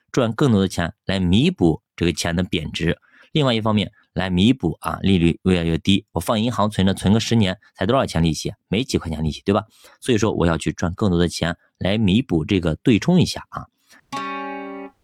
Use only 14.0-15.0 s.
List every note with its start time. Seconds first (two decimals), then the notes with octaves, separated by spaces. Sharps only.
14.12 G3 C#4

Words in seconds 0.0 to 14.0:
赚更多的钱来弥补这个钱的贬值，另外一方面来弥补啊利率越来越低，我放银行存着存个十年才多少钱利息？没几块钱利息，对吧？所以说我要去赚更多的钱来弥补这个对冲一下啊。